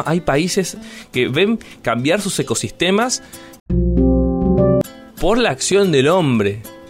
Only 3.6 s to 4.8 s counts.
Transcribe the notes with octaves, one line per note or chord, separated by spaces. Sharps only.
B1 F3
C4 G4
C#2 F#3 G#3
C3 D5